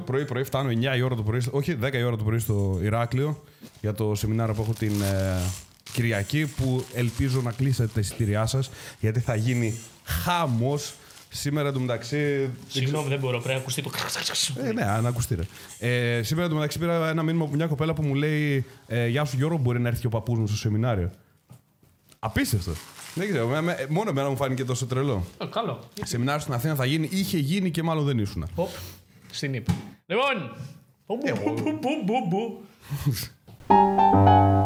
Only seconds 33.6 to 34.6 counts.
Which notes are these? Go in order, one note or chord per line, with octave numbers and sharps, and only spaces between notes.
G3 G#5 A#5
G5 A5
G2
F#5 G#5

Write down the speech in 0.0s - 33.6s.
Πρωί-πρωί φτάνω 9 η ώρα το πρωί. Όχι, 10 η ώρα το πρωί στο Ηράκλειο για το σεμινάριο που έχω την ε, Κυριακή. Που ελπίζω να κλείσετε τα εισιτήριά σας γιατί θα γίνει χάμος. Σήμερα εντωμεταξύ. Συγγνώμη, δεν μπορώ. Πρέπει να ακουστεί το. Ε, ναι, αν ακουστεί ρε. Ε, σήμερα εντωμεταξύ πήρα ένα μήνυμα από μια κοπέλα που μου λέει ε, Γεια σου Γιώργο, μπορεί να έρθει και ο παππούς μου στο σεμινάριο. Απίστευτο. Δεν ξέρω, με- με- μόνο εμένα μου φάνηκε τόσο τρελό. Ε, Καλό. Σεμινάριο στην Αθήνα θα γίνει, είχε γίνει και μάλλον δεν ήσουν. Οπ. Στην ύπη. Λοιπόν. Μπου, μπου, μπου, μπου, μπου,